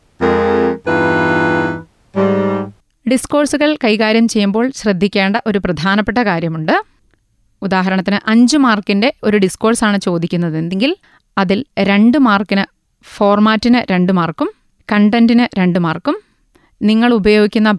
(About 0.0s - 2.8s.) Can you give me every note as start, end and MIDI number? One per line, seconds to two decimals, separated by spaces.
0.21 0.71 41
0.21 0.71 56
0.21 0.71 70
0.87 1.77 40
0.87 1.77 43
0.87 1.77 52
0.87 1.77 63
0.87 1.77 65
0.87 1.77 71
2.16 2.64 44
2.16 2.64 55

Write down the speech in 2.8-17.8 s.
ഡിസ്കോഴ്സുകൾ കൈകാര്യം ചെയ്യുമ്പോൾ ശ്രദ്ധിക്കേണ്ട ഒരു പ്രധാനപ്പെട്ട കാര്യമുണ്ട്. ഉദാഹരണത്തിന് അഞ്ച് മാർക്കിന്റെ ഒരു ഡിസ്കോഴ്സാണ് ചോദിക്കുന്നതെങ്കിൽ അതിൽ രണ്ട് മാർക്കിന് ഫോർമാറ്റിന് രണ്ട് മാർക്കും കണ്ടന്റിന് രണ്ട് മാർക്കും നിങ്ങൾ ഉപയോഗിക്കുന്ന